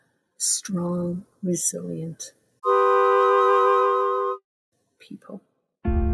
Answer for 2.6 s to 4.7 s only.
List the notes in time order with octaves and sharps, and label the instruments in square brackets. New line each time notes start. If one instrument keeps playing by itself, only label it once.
[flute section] G4 B4 C6 D#6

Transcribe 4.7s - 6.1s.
people.